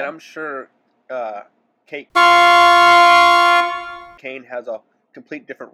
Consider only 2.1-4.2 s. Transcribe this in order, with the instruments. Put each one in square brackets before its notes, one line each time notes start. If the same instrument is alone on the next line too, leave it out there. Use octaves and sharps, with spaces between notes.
[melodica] F4 F5 C#6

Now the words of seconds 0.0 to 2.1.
And I'm sure uh, Kate